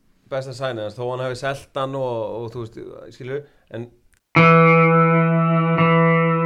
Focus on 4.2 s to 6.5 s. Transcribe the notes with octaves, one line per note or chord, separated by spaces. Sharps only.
E3
E3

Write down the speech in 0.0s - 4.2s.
besta sænið, þó hann hefði selt hann og, og þú veist, skilju, en